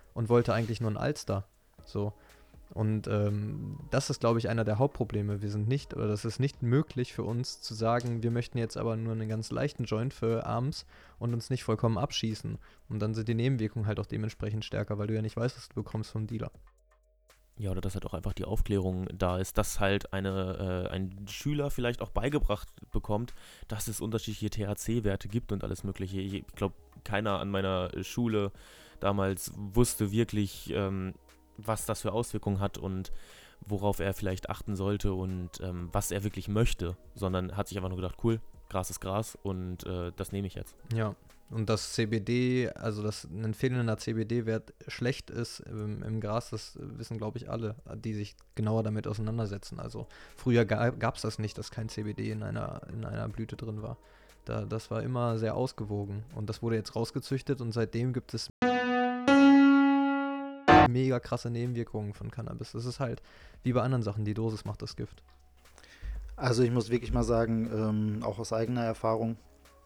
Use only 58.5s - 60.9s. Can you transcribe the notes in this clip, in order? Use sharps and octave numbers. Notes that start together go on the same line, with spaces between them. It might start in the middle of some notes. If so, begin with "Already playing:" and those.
B3
C#4
G1 F2 D#3 F4 D5 F#5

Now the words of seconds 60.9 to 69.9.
mega krasse Nebenwirkungen von Cannabis. Das ist halt wie bei anderen Sachen, die Dosis macht das Gift. Also ich muss wirklich mal sagen, ähm, auch aus eigener Erfahrung,